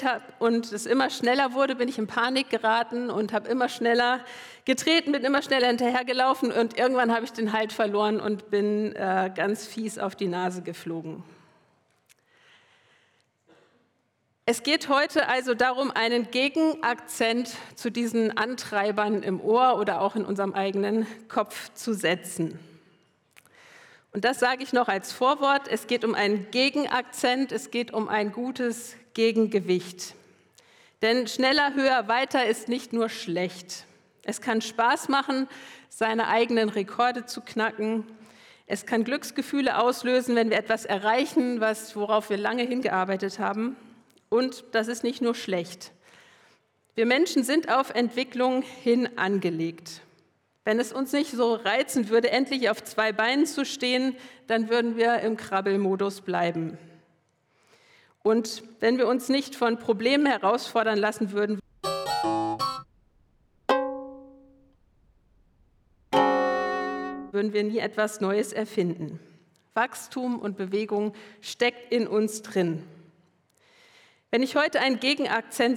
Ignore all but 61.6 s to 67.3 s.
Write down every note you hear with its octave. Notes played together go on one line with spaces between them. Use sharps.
G4 C#5 E5
A#4 E5 F#5 G#5
A2
C4 C#6 E6
C#4 C5
G3 C4 C#4 F#4 G#4 G#5 A5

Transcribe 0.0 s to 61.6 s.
habe und es immer schneller wurde, bin ich in Panik geraten und habe immer schneller getreten, bin immer schneller hinterhergelaufen und irgendwann habe ich den Halt verloren und bin äh, ganz fies auf die Nase geflogen. Es geht heute also darum, einen Gegenakzent zu diesen Antreibern im Ohr oder auch in unserem eigenen Kopf zu setzen. Und das sage ich noch als Vorwort. Es geht um einen Gegenakzent, es geht um ein gutes Gegengewicht. Denn schneller, höher, weiter ist nicht nur schlecht. Es kann Spaß machen, seine eigenen Rekorde zu knacken. Es kann Glücksgefühle auslösen, wenn wir etwas erreichen, was, worauf wir lange hingearbeitet haben. Und das ist nicht nur schlecht. Wir Menschen sind auf Entwicklung hin angelegt. Wenn es uns nicht so reizen würde, endlich auf zwei Beinen zu stehen, dann würden wir im Krabbelmodus bleiben. Und wenn wir uns nicht von Problemen herausfordern lassen würden,